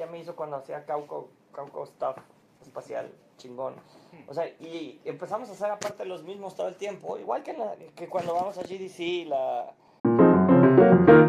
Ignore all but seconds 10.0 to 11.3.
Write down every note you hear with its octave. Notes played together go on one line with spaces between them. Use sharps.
A#2
F3 C4 D#4 G#4
F#2
C#3 F3 C4
C3
F#3 A#3
F2
D#3 A#3 F4 A#4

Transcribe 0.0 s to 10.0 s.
me hizo cuando hacía Cauco, Cauco Stuff espacial, chingón. O sea, y empezamos a hacer aparte los mismos todo el tiempo, igual que, la- que cuando vamos a GDC y la,